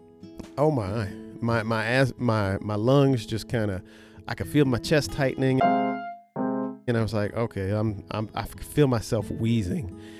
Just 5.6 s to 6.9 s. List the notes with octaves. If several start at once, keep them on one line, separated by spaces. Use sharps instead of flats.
C3 G#3 C4 F5
C3 G#3 C4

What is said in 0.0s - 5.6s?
oh my, my, my, ass, my, my lungs just kind of, I could feel my chest tightening.